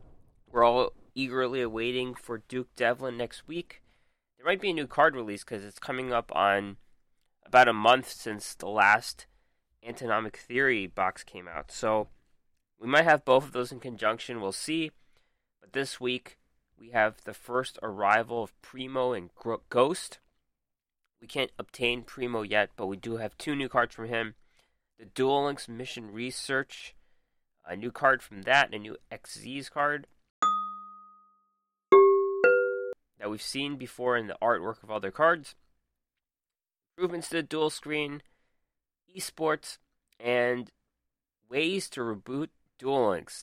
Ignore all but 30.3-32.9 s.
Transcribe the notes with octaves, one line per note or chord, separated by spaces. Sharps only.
D#6
G4
B4